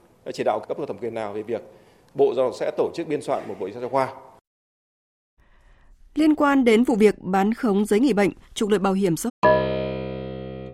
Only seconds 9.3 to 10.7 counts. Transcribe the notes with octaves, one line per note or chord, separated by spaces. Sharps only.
C2 D#5 B5